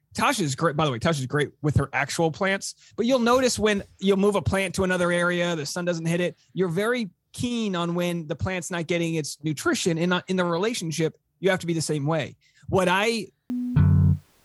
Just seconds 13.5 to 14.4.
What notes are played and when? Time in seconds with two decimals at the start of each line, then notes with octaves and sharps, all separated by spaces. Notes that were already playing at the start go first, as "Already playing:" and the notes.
Already playing: B3
13.76 F#2 D3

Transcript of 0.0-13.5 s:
Tasha's great. By the way, Tasha's great with her actual plants, but you'll notice when you'll move a plant to another area, the sun doesn't hit it. You're very keen on when the plant's not getting its nutrition. In in the relationship, you have to be the same way. What I